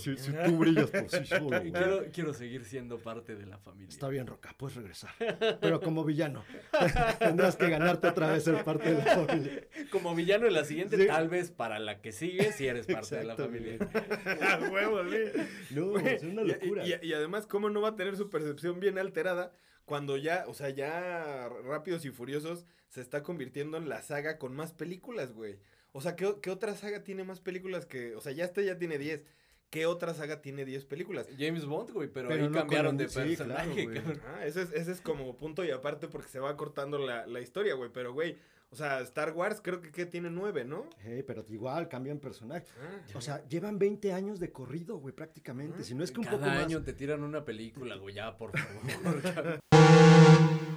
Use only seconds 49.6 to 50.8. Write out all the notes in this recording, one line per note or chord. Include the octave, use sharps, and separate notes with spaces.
D#3 E3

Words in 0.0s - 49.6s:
si, si tú brillas por sí solo, güey. Quiero, quiero seguir siendo parte de la familia. Está bien, Roca, puedes regresar. Pero como villano. Tendrás que ganarte otra vez ser parte de la familia. Como villano en la siguiente, Sí. tal vez para la que sigue, si eres parte de la familia. A huevo, sí. No, Güey, es una y- locura. Y, y además, ¿cómo no va a tener su percepción bien alterada cuando ya, o sea, ya Rápidos y Furiosos se está convirtiendo en la saga con más películas, güey? O sea, ¿qué, qué otra saga tiene más películas que, o sea, ya este ya tiene 10. ¿Qué otra saga tiene 10 películas? James Bond, güey, pero, Pero ahí no cambiaron de sí, personaje, claro. Ah, ese es, ese es como punto y aparte porque se va cortando la, la historia, güey. Pero, güey, o sea, Star Wars creo que, que tiene 9, ¿no? Hey, pero igual cambian personaje. Ah, O sea, llevan 20 años de corrido, güey, prácticamente. Si no es que un Cada poco más. año te tiran una película, güey, ya, por favor.